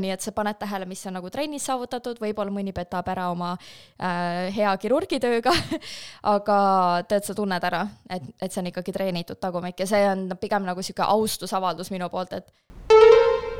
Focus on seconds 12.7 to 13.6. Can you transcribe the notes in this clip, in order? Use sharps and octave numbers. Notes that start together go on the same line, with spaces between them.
A4
A#4
C5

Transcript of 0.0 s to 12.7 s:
nii et sa paned tähele, mis on nagu trennis saavutatud, võib-olla mõni petab ära oma äh, hea kirurgitööga aga tead, sa tunned ära, et, et see on ikkagi treenitud tagumik ja see on pigem nagu sihuke austusavaldus minu poolt, et